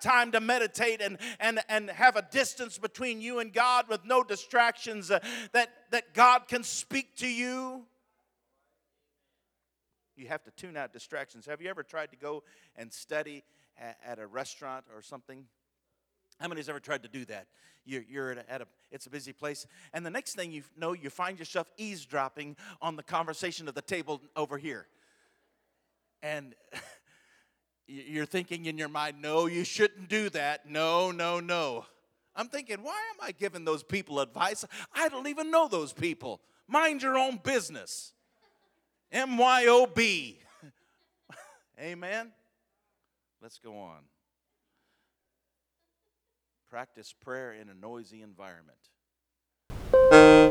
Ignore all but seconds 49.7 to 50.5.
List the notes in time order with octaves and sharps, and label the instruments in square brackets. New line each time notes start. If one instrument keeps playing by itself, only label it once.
[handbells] C5
[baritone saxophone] D#3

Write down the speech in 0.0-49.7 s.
time to meditate and, and, and have a distance between you and God with no distractions uh, that, that God can speak to you. You have to tune out distractions. Have you ever tried to go and study at, a restaurant or something? How many's ever tried to do that? You're, you're at, a, at, a, it's a busy place, and the next thing you know, you find yourself eavesdropping on the conversation of the table over here, and you're thinking in your mind, "No, you shouldn't do that. No, no, no." I'm thinking, why am I giving those people advice? I don't even know those people. Mind your own business. M Y O B. Amen. Let's go on. Practice prayer in a noisy environment.